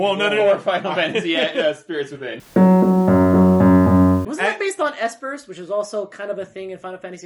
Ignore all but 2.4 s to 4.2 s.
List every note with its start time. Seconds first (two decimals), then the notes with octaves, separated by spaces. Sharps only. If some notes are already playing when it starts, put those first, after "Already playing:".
2.56 F#3
2.82 F#3
3.08 F#2
3.34 F#3
3.60 F#2
3.86 F#2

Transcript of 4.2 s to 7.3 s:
Wasn't that based on Espers, which is also kind of a thing in Final Fantasy